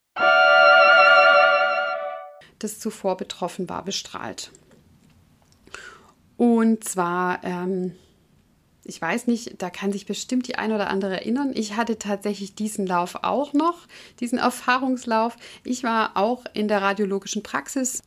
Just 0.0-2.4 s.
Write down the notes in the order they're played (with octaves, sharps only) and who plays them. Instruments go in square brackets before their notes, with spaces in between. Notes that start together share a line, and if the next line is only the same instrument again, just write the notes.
[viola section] D5 E5 F#5 [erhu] F6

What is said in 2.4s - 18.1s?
das zuvor betroffen war, bestrahlt. Und zwar ähm, ich weiß nicht, da kann sich bestimmt die ein oder andere erinnern. Ich hatte tatsächlich diesen Lauf auch noch, diesen Erfahrungslauf. Ich war auch in der radiologischen Praxis.